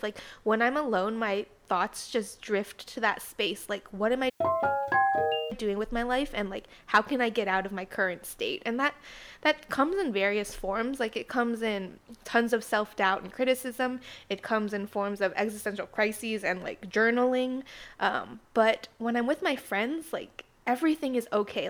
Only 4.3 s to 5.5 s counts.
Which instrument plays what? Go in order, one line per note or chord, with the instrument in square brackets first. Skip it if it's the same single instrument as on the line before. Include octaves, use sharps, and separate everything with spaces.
[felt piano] E5 C6
C#5 G#5 F6
[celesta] G5 G#6 [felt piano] C6
[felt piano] A#4 D#5
[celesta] F7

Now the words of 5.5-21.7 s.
doing with my life? And like how can i get out of my current state? And that that comes in various forms. Like it comes in tons of self-doubt and criticism. It comes in forms of existential crises and like journaling. Um, but when i'm with my friends like everything is okay.